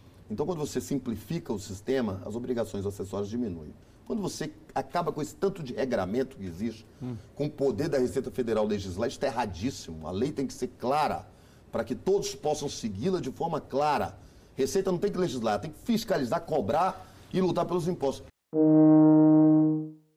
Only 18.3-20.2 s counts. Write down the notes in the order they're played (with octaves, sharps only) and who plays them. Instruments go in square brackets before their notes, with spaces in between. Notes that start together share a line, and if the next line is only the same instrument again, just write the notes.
[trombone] D#3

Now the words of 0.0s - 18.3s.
Então, quando você simplifica o sistema, as obrigações acessórias diminuem. Quando você acaba com esse tanto de regramento que existe, hum. com o poder da Receita Federal legislar, isso está erradíssimo. A lei tem que ser clara, para que todos possam segui-la de forma clara Receita não tem que legislar, tem que fiscalizar, cobrar e lutar pelos impostos.